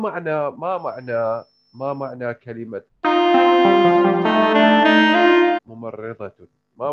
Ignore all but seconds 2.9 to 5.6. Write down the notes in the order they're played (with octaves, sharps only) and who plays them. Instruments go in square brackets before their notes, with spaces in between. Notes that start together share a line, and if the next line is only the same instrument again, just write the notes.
[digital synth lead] D#4 [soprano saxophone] F4
[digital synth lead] C4
G3
F3
G3
[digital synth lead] A3 [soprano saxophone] D#4
[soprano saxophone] D4
D#4
F4